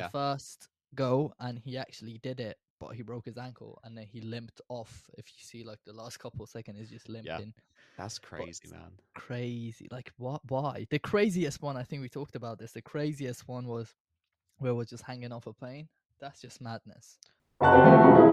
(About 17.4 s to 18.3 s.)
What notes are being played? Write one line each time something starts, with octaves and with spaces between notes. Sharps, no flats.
F#1 F#4 A5 F#6
C4 G4
F3 A3 C4 F#4
E1
E4 G#4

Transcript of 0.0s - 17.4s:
the first go, and he actually did it, but he broke his ankle, and then he limped off. If you see, like the last couple of seconds, is just limping. Yeah, That's crazy, it's- man. Crazy. Like what? Why? The craziest one. I think we talked about this. The craziest one was where we're just hanging off a plane. That's just madness.